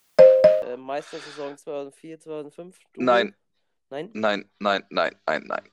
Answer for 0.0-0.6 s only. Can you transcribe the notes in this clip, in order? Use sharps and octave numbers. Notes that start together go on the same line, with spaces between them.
C5 D#5
D#5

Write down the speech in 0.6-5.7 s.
Äh, Meistersaison 2004, 2005? Du? Nein. Nein? Nein, nein, nein, nein, nein.